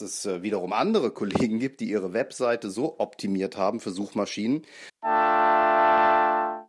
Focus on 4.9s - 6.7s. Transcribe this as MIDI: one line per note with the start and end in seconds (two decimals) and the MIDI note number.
5.06 6.60 57
5.06 6.60 62
5.06 6.60 65
5.06 6.60 76
5.06 6.60 79
5.06 6.60 81